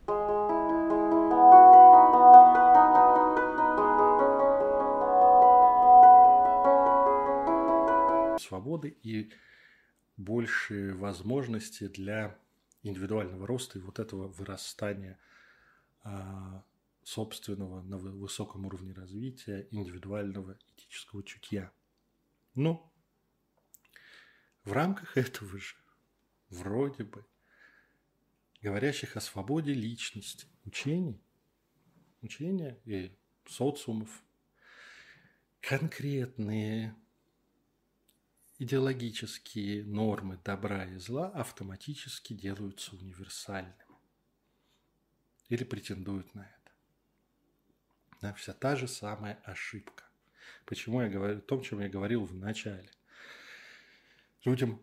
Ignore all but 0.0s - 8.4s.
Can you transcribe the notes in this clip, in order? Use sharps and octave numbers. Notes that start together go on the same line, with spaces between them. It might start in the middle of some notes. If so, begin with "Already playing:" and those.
G#3
G#3
E4
E4
G#3
E4
B3
F#4
B4
D#4
B3
B3
B4
D#4
D#4
D#4
B4
D#4
G#3
G#3
C#4
C#4
G#3
C#4
B3
B3
B4
B3
B3
B4
B4
E5
C#4
B4
G#4
C#4
E4
E4
B4
E4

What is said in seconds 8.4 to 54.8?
свободы и большие возможности для индивидуального роста и вот этого вырастания а, собственного на высоком уровне развития индивидуального этического чутья. Но в рамках этого же вроде бы говорящих о свободе личности, учений, учения и социумов, конкретные идеологические нормы добра и зла автоматически делаются универсальными или претендуют на это. Да, вся та же самая ошибка. Почему я говорю о том, чем я говорил в начале. Людям